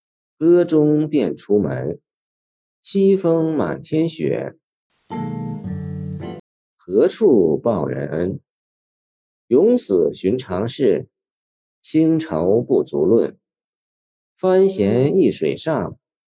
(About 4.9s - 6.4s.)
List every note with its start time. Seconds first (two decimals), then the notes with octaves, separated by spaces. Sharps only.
5.12 B1 D#3 G#3 A#3 A4
5.64 F#2 D3
6.20 E3 F3 G3 A3 B3 F4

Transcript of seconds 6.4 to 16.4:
何处报人恩？勇死寻常事，清愁不足论。翻弦易水上，